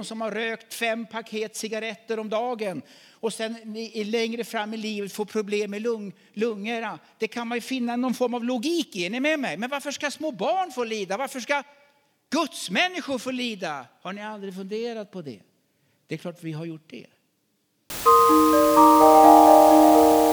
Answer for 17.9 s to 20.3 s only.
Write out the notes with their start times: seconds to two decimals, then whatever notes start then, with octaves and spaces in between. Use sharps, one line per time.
18.06 A#4 C6 D#6
18.29 D#4
18.53 D5
18.76 D#4 A#5 D6
19.00 A#4 D#5 G5
19.15 G5
19.23 D#4 F5 G#5
19.47 D5 D#5 G5
19.71 D#4
19.83 F5
19.95 A#4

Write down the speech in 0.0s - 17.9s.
som har rökt fem paket cigaretter om dagen och sen längre fram i livet får problem med lung, lungorna. Det kan man ju finna någon form av logik i. Är ni med mig? Men varför ska små barn få lida? Varför ska gudsmänniskor få lida? Har ni aldrig funderat på det? Det är klart vi har gjort det.